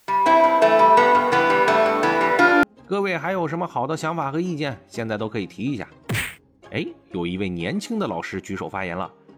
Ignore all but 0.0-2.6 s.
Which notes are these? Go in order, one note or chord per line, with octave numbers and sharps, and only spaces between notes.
G3
G2 C4 E4
G2
E3 A3
G3
G2 B3
G2
E3 B3
G3
G2 A3
G2
E3 B3
G3
D4 F4